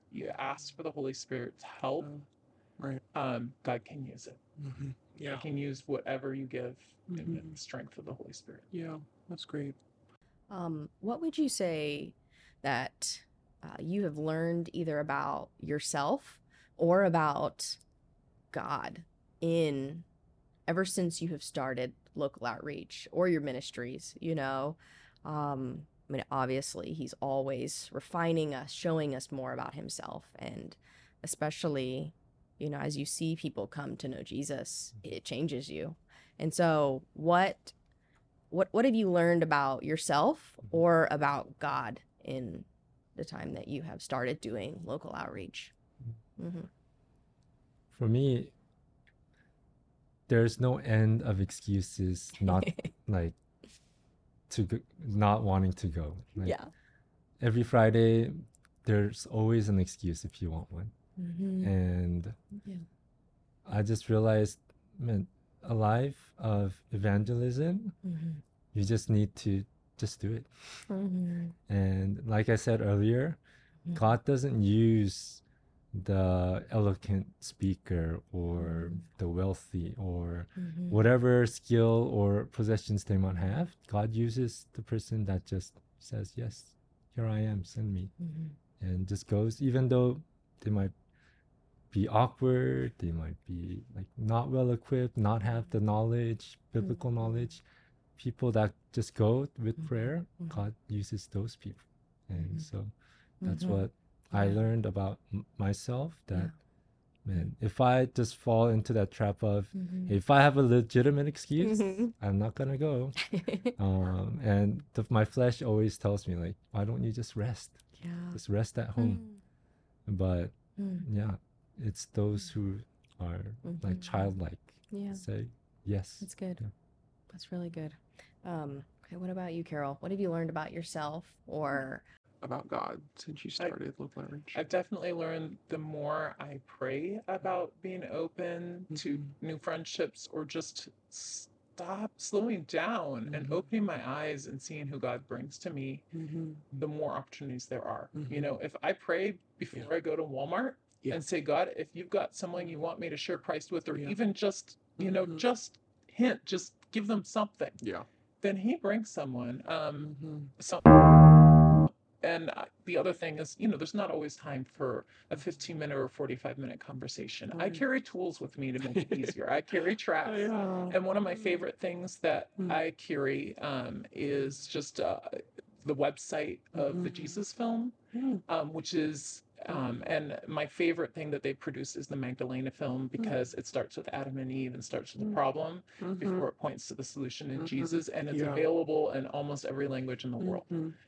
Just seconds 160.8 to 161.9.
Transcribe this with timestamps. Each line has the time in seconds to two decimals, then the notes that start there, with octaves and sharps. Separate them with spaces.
160.86 D#2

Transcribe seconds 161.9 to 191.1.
And the other thing is you know there's not always time for a 15 minute or 45 minute conversation i carry tools with me to make it easier i carry tracts Yeah. and one of my favorite things that Mm. i carry um, is just uh, the website of the Mhm. jesus film Mm. um, which is um, and my favorite thing that they produce is the magdalena film because it starts with adam and eve and starts with the Mm. problem Mhm. before it points to the solution in Mhm. jesus and it's Yeah. available in almost every language in the world Mhm.